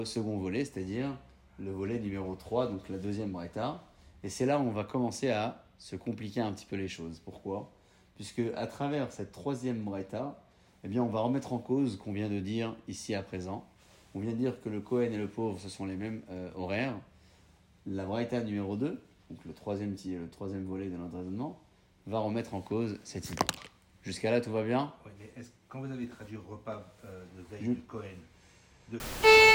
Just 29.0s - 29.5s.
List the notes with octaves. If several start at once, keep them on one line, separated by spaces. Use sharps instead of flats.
A4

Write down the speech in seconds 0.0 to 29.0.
second volet, c'est-à-dire le volet numéro 3, donc la deuxième braïta. Et c'est là où on va commencer à se compliquer un petit peu les choses. Pourquoi? Puisque à travers cette troisième braïta, eh bien, on va remettre en cause qu'on vient de dire ici à présent. on vient de dire que le Cohen et le pauvre, ce sont les mêmes euh, horaires. La Braïta numéro 2, donc le troisième, le troisième volet de notre raisonnement, va remettre en cause cette idée. Jusqu'à là, tout va bien? Ouais, mais est-ce- quand vous avez traduit repas euh, de veille du Cohen, de